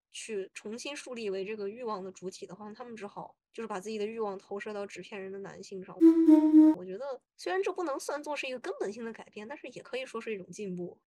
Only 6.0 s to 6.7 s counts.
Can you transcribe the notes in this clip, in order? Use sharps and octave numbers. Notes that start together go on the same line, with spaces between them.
E4
D#4
D#4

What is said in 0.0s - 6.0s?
去重新树立为这个欲望的主体的话，他们只好就是把自己的欲望投射到纸片人的男性上。